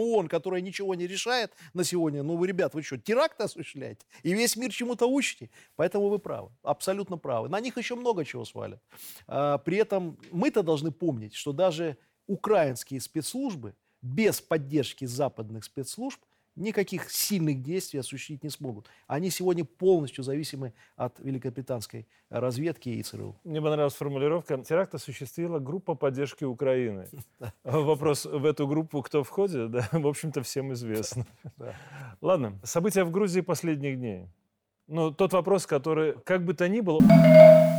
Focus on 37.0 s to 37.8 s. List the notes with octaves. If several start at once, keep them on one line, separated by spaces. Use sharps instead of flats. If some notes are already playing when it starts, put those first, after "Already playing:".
Already playing: E3 G#3 B3
E5
D#5
D#5
E5